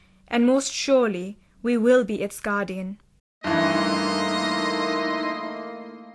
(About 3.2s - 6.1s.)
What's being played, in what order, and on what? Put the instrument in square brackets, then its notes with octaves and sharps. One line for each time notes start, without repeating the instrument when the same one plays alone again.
[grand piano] G2 E3 [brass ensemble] A3 A#3 [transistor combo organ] D#4 E4 C6 [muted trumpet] D#5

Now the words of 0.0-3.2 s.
and most surely we will be its guardian.